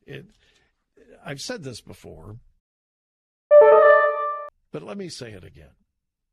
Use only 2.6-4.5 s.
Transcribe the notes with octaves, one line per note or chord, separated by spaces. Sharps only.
D5
A4
D#5
D5